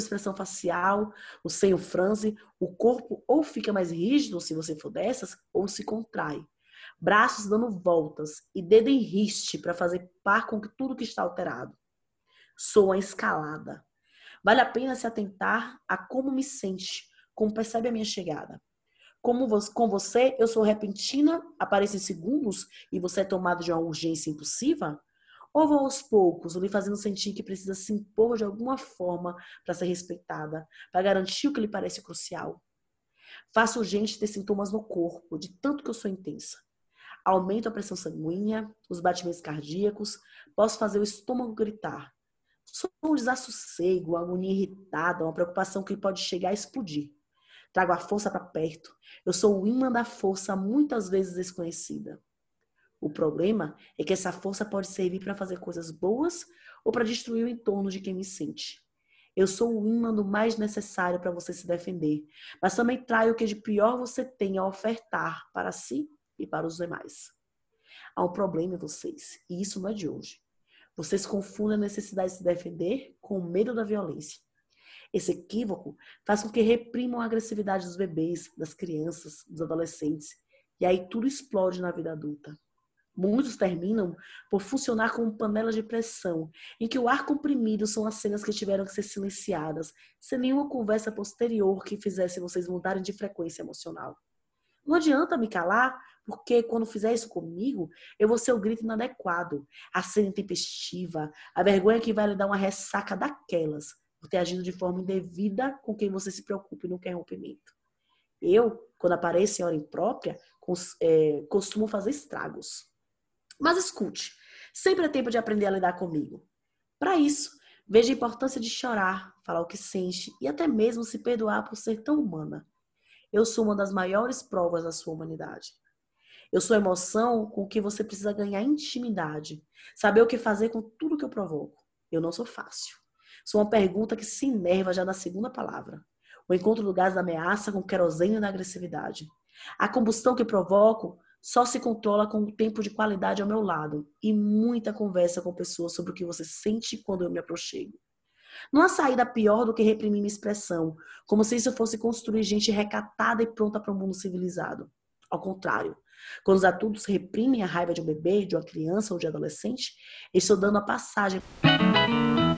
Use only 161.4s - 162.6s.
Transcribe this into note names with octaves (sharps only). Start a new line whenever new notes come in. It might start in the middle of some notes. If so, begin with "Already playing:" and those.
D#3 C#4 D#5 F#5
F#3 A3 D#4
C2 G#4 B4 E5 B5
D3 A#3
E2 B2 E4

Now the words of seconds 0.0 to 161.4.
expressão facial, o senho franze, o corpo ou fica mais rígido se você for dessas, ou se contrai braços dando voltas e dedo em riste para fazer par com tudo que está alterado. Sou a escalada. Vale a pena se atentar a como me sente, como percebe a minha chegada. Como com você, eu sou repentina, apareço em segundos e você é tomado de uma urgência impulsiva? Ou vou aos poucos, lhe fazendo sentir que precisa se impor de alguma forma para ser respeitada, para garantir o que lhe parece crucial? Faço urgente ter sintomas no corpo, de tanto que eu sou intensa aumento a pressão sanguínea, os batimentos cardíacos, posso fazer o estômago gritar. Sou um desassossego, uma agonia irritada, uma preocupação que pode chegar a explodir. Trago a força para perto. Eu sou o imã da força, muitas vezes desconhecida. O problema é que essa força pode servir para fazer coisas boas ou para destruir o entorno de quem me sente. Eu sou o imã do mais necessário para você se defender, mas também traio o que de pior você tem a ofertar para si e para os demais. Há um problema em vocês, e isso não é de hoje. Vocês confundem a necessidade de se defender com o medo da violência. Esse equívoco faz com que reprimam a agressividade dos bebês, das crianças, dos adolescentes, e aí tudo explode na vida adulta. Muitos terminam por funcionar como panela de pressão, em que o ar comprimido são as cenas que tiveram que ser silenciadas, sem nenhuma conversa posterior que fizesse vocês mudarem de frequência emocional. Não adianta me calar, porque quando fizer isso comigo, eu vou ser o grito inadequado, a cena intempestiva, a vergonha que vai lhe dar uma ressaca daquelas, por ter agido de forma indevida com quem você se preocupa e não quer rompimento. Eu, quando apareço em hora imprópria, é, costumo fazer estragos. Mas escute, sempre é tempo de aprender a lidar comigo. Para isso, veja a importância de chorar, falar o que sente e até mesmo se perdoar por ser tão humana. Eu sou uma das maiores provas da sua humanidade. Eu sou a emoção com que você precisa ganhar intimidade. Saber o que fazer com tudo que eu provoco. Eu não sou fácil. Sou uma pergunta que se enerva já na segunda palavra. O encontro do gás da ameaça com querosene da agressividade. A combustão que provoco só se controla com o tempo de qualidade ao meu lado e muita conversa com pessoas sobre o que você sente quando eu me aproximo. Não há saída pior do que reprimir minha expressão, como se isso fosse construir gente recatada e pronta para o um mundo civilizado. Ao contrário, quando os adultos reprimem a raiva de um bebê, de uma criança ou de um adolescente, estão dando a passagem